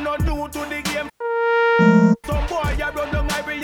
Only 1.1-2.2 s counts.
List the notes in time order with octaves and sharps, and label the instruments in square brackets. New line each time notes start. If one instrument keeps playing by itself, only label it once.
[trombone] A#4
[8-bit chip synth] F3 G#3 A3